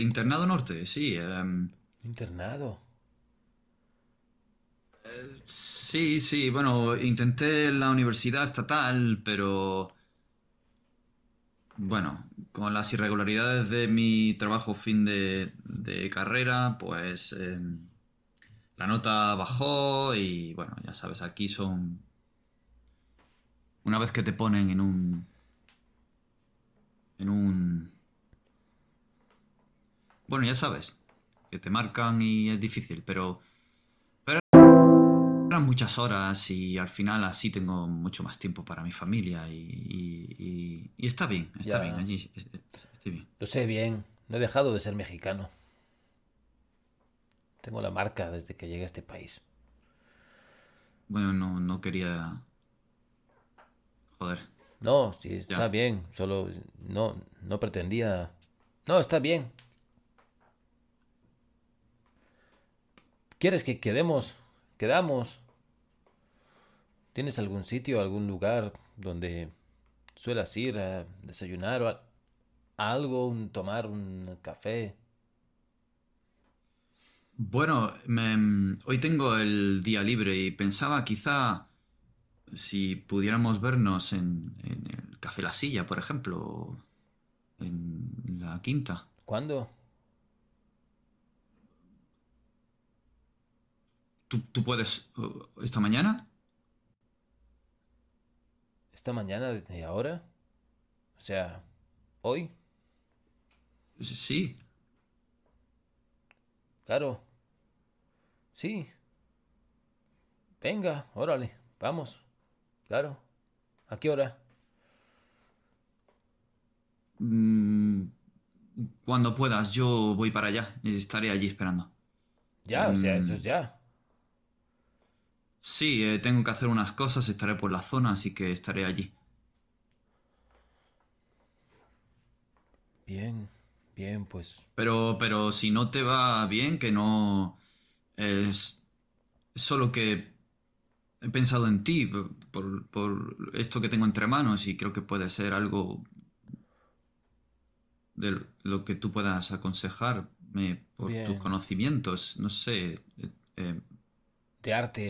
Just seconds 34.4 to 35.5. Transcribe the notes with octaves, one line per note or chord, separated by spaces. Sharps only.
E3 C4 E4